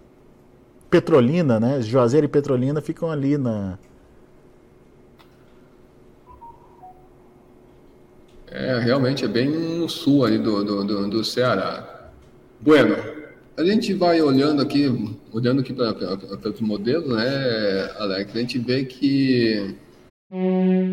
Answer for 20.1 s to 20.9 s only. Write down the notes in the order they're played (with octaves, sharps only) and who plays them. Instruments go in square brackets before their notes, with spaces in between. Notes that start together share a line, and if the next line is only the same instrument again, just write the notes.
[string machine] F#3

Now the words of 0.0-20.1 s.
Petrolina, né? Juazeiro e Petrolina ficam ali na. É, realmente é bem no sul ali do, do, do, do Ceará. Bueno, a gente vai olhando aqui, olhando aqui para os modelos, né, Alex, a gente vê que,